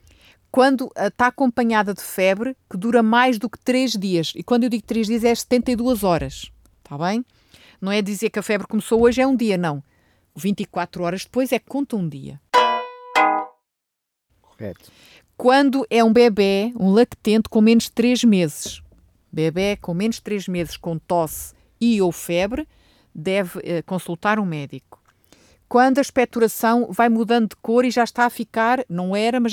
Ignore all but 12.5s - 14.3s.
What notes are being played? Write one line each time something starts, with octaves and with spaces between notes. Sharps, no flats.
B2 A#3 B4
D#3 G#3 B3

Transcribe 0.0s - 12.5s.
Quando está acompanhada de febre, que dura mais do que 3 dias, e quando eu digo 3 dias é 72 horas, está bem? Não é dizer que a febre começou hoje, é um dia, não. 24 horas depois é que conta um dia.